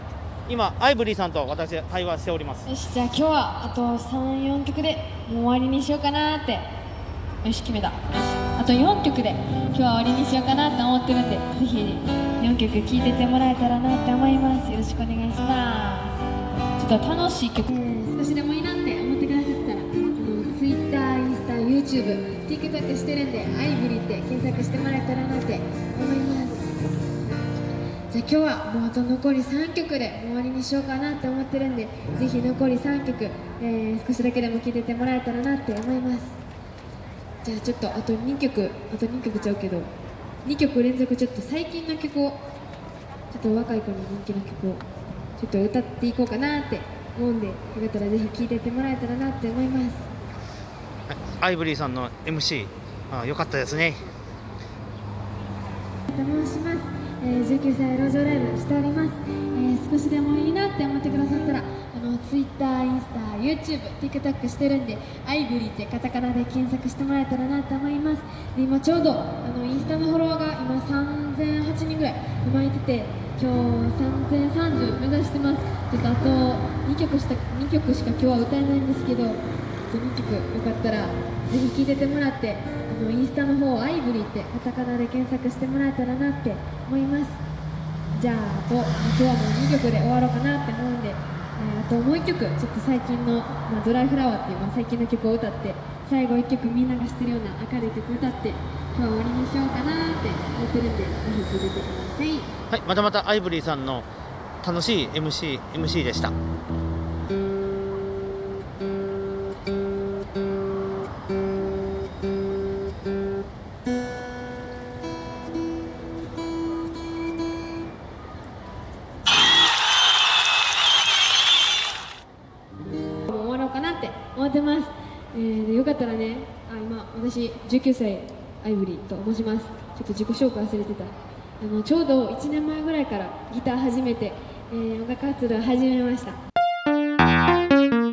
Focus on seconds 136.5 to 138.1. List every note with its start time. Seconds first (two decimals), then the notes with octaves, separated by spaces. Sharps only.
136.56 F5
136.86 D4
137.19 E2
137.48 F4
137.71 C#4
137.92 A#3